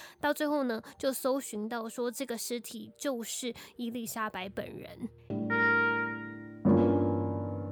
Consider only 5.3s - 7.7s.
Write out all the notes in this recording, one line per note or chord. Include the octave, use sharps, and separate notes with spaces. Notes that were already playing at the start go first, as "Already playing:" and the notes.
Already playing: A2 G3 D4
A#4
G2 E3 A#3 C#4 F4